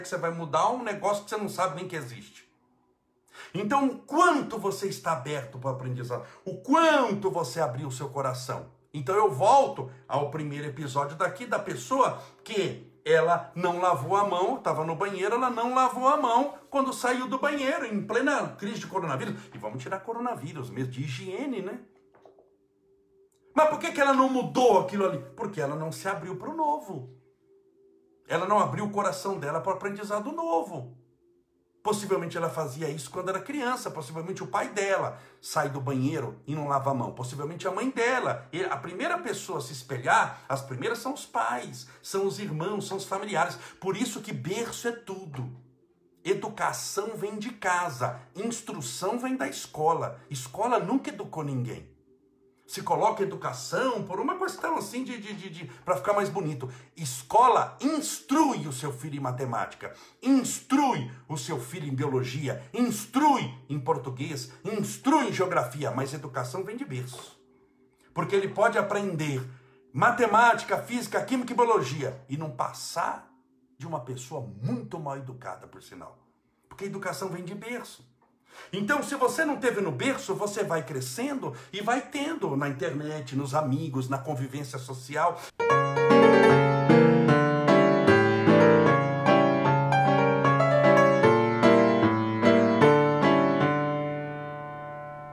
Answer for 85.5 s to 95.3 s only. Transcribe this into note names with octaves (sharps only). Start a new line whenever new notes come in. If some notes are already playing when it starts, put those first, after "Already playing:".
A#4
C#3 C#5
A#4
G3 A#3 C#4
A4
G4
A4
C#3
E3 A#3
D3
G3 C#4 E4
A2 G4
E3 A3 D4
A#4
C#3 C#5
G3 C#4 E4 G5
C#3 A5
G5
G3 C#4
A#4
C#3 C#5
E5
D5
G3 C#4 E4
C#5
A#2 A4
G3 A#3 E4
A2
G3 A#3 E4
D3 A4
G3 C#4 E4
D3